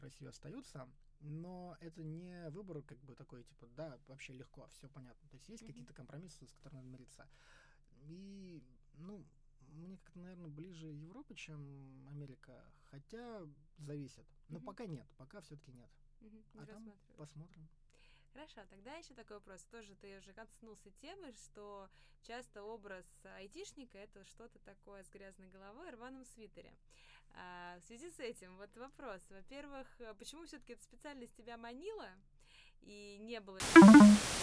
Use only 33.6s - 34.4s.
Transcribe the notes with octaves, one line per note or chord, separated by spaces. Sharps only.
E4
G3
A3
D4
G#3